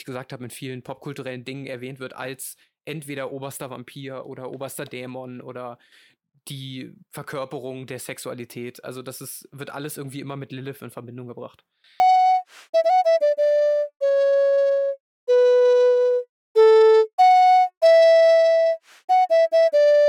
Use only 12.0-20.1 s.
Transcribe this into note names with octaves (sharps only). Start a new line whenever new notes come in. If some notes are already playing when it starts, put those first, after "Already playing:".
Already playing: F#5
E5
E5
F#5
E5
D5
D5
C#5
B4
A4
F#5
E5
F#5
E5
E5
D5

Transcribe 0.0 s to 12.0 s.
gesagt habe, in vielen popkulturellen Dingen erwähnt wird als entweder oberster Vampir oder oberster Dämon oder die Verkörperung der Sexualität. Also das ist, wird alles irgendwie immer mit Lilith in Verbindung gebracht.